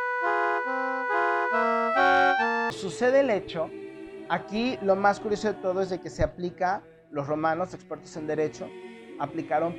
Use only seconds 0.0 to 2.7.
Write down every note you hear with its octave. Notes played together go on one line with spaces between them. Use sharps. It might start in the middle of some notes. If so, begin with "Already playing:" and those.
Already playing: B4
F4 G#4
C4
F4 G#4
A#3 E5
C#4 F#4 G5
A#3 A5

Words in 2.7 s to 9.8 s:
sucede el hecho, aquí lo más curioso de todo es de que se aplica, los romanos, expertos en derecho, aplicaron